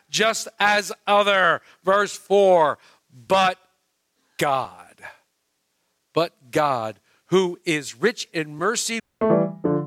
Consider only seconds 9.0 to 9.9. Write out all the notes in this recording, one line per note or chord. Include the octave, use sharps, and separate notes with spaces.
A3
E3 G3
D3 F3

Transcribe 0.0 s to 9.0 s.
just as other. Verse 4 But God, but God, who is rich in mercy.